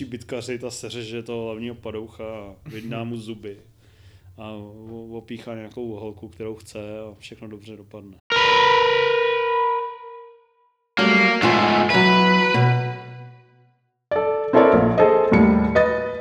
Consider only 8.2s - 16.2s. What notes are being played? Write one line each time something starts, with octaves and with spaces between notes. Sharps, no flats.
A#4 B4
F#3 G3 A3 A#3
E2 G#2 A3 F4 G#5
E2 F#3 B4
B2
A4 D5
C4 E4 A4 A#4 C#5 D5
A#1
G#4 A4 C5 D#5
D#2 A2 G3 C#7
B4 D#5 A6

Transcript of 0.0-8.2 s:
bitkařit a seřeže toho hlavního padoucha a vydná mu zuby a opíchá nějakou holku, kterou chce a všechno dobře dopadne.